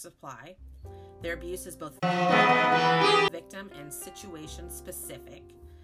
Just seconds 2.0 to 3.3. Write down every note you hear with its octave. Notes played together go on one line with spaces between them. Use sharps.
F3
G#3 B3 D#4
B3
E3 B4
G4 G#4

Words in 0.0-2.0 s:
supply. Their abuse is both